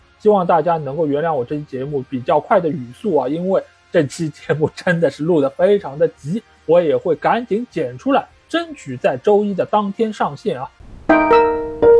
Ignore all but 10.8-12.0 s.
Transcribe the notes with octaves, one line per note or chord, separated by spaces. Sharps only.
D#4 E5 G5
A#4 E6
A#4